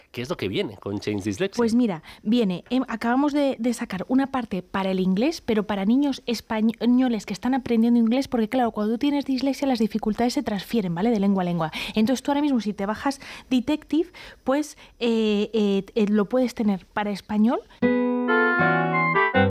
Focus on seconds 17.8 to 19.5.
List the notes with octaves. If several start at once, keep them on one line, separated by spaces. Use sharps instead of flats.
B3 G#4 B4
F4 A4
E3 C#4 F#4 D5
C6
A3 G4 B5
G2 G3 C4 F#5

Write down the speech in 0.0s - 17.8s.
¿Qué es lo que viene con Change Dyslexia? Pues mira, viene, em, acabamos de, de sacar una parte para el inglés, pero para niños españoles que están aprendiendo inglés, porque claro, cuando tú tienes dislexia las dificultades se transfieren, ¿vale? De lengua a lengua. Entonces tú ahora mismo si te bajas Detective, pues eh, eh, eh, lo puedes tener para español